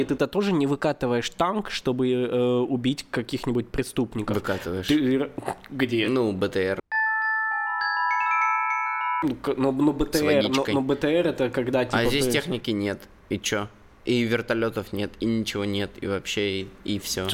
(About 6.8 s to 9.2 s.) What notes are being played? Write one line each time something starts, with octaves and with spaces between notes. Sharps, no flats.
A5 A6
E6
A5 A6
E6
G#5
B5 E6
G#5 G#6
B5 E6
A5 C#7
E7
E6 D7
A5 C#7
E6
B5 C#7
F#6
B5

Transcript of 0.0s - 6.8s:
ты-то тоже не выкатываешь танк, чтобы э, убить каких-нибудь преступников. Выкатываешь. Ты- где? Ну, БТР.